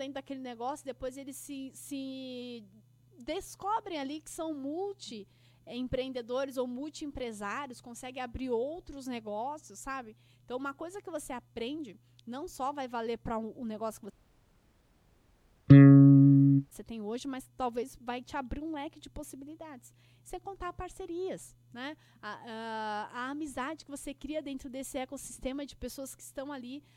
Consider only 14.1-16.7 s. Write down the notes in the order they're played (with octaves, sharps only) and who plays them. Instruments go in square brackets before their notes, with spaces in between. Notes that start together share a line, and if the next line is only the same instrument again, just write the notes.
[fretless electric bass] C#3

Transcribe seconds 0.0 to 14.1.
dentro daquele negócio, depois eles se, se descobrem ali que são multi empreendedores ou multiempresários, consegue abrir outros negócios, sabe? Então, uma coisa que você aprende não só vai valer para o um, negócio que